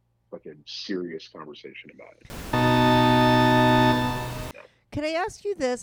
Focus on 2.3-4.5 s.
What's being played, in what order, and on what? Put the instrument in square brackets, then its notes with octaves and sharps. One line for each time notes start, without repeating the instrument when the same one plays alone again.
[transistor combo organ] B2 D#4 A5